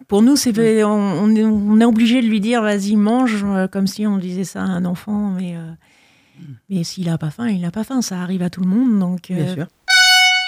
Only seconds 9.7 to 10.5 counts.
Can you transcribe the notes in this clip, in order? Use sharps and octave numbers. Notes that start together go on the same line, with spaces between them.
F#5